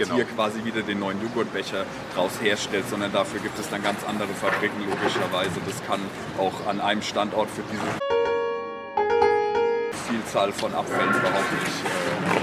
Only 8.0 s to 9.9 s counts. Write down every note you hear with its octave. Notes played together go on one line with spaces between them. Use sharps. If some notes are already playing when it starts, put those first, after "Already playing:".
Already playing: C#5
A#4
A#4
G#4
A#4
G#4
A#4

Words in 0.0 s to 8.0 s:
genau. hier quasi wieder den neuen Joghurtbecher draus herstellt, sondern dafür gibt es dann ganz andere Fabriken logischerweise. Das kann auch an einem Standort für diese